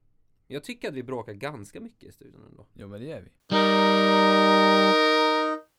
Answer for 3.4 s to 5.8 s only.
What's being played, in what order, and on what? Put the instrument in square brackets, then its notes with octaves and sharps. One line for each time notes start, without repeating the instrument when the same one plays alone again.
[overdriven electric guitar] G3 [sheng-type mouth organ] D#4 [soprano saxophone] A#4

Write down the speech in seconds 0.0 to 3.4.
Jag tycker att vi bråkar ganska mycket i studion ändå Jo men det gör vi,